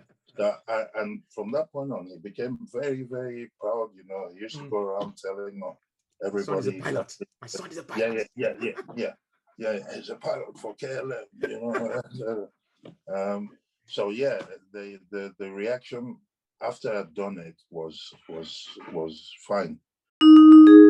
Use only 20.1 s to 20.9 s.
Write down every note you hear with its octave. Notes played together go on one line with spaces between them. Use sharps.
D#4
D#4
D#4
G#4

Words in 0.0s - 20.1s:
Uh, I- and from that point on, he became very, very proud. You know, he used to Mm. go around telling Son is a everybody, pilot. My son is a yeah, pilot. yeah, yeah, yeah, yeah, yeah. He's a pilot for KLM, you know. so, um, so yeah, the the the reaction after I'd done it was was was fine,